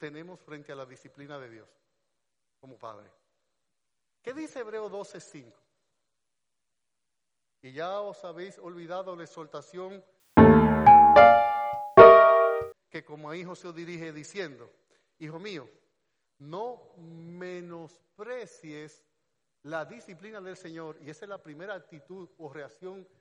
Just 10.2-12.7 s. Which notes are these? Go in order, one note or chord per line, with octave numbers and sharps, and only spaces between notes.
D#2 A3
G#5
D5 F5
G4 A#4 D#5 E5 C#6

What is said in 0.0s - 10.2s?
tenemos frente a la disciplina de Dios como Padre. ¿Qué dice Hebreo 12:5? Y ya os habéis olvidado la exhortación